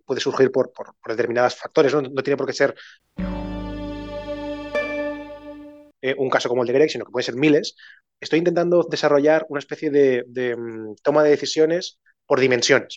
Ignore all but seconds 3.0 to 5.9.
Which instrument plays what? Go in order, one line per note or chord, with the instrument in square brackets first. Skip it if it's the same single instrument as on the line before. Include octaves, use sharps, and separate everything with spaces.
[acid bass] G#1 [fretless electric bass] F#3 [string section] D4
[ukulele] D5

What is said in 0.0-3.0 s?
puede surgir por, por, determinados factores, ¿no? no tiene por qué ser